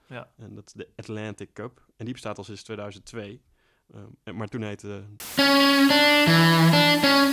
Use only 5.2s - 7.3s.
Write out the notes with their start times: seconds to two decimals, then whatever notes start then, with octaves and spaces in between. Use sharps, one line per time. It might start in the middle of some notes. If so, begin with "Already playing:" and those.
5.39 C#4
5.90 D4
6.27 E3
6.73 D4
7.04 C#4